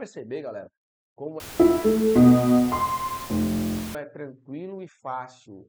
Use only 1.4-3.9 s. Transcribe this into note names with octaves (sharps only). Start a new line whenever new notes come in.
E4
A3
B2
C6
F1